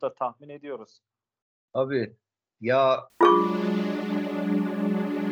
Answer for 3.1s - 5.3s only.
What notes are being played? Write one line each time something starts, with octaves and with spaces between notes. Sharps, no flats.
F#3 G#3 D4 F4 G#4 C#6